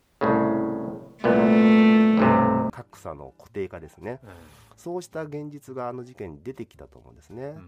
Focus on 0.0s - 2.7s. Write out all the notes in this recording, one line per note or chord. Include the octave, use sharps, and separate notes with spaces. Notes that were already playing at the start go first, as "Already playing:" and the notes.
C2 A2 C#3
C2 A#2 A3 B3
B1 G2 C3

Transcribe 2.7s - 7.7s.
格差の固定化ですね。え。そうした現実があの事件に出てきたと思うんですね、うん。